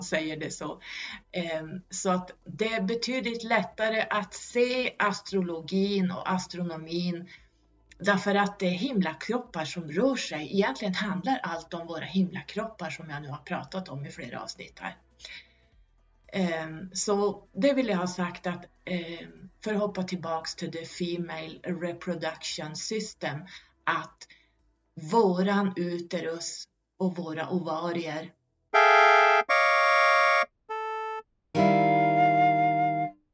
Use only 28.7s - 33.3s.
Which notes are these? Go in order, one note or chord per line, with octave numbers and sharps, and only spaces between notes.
G#4 A4 E5 F5 G5
C#5 D#5 F5 C#6 D6
A4
D#3 G3 E4 F5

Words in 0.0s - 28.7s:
säger det så. Ehm, så att det är betydligt lättare att se astrologin och astronomin därför att det är himlakroppar som rör sig. Egentligen handlar allt om våra himlakroppar som jag nu har pratat om i flera avsnitt här. Ehm, så det vill jag ha sagt att ehm, för att hoppa tillbaks till the Female Reproduction System att våran uterus och våra ovarier